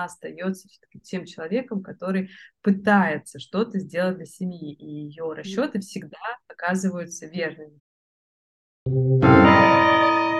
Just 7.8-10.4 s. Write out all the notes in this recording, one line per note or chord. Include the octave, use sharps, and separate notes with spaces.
C3
F#2 A2 G3 C4 A4 F5
D5 D#5 A#5 B5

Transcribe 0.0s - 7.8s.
остается тем человеком, который пытается что-то сделать для семьи, и ее расчеты всегда оказываются верными.